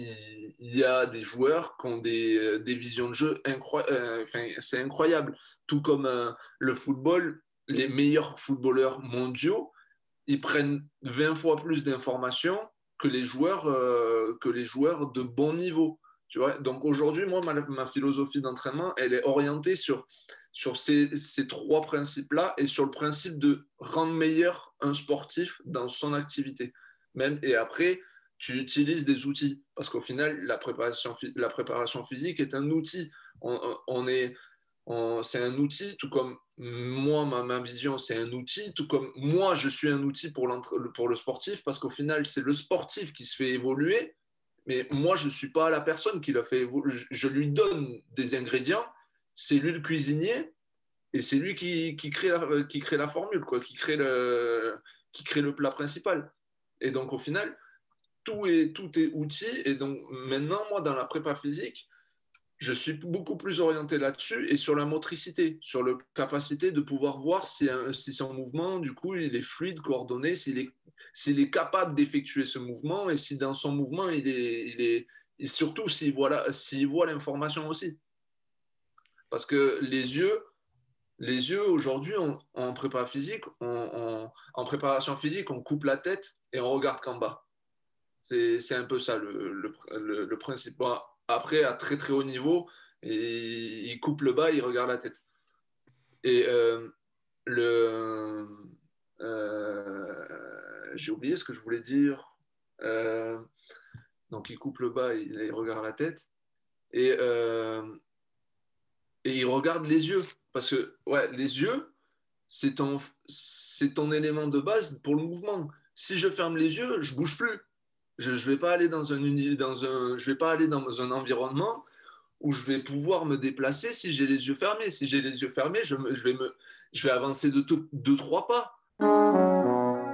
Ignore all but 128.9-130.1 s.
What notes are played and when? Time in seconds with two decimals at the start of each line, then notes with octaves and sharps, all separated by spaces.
129.01 G#3 D4
129.32 F#3 C#4
129.63 B2 B3
129.95 C#4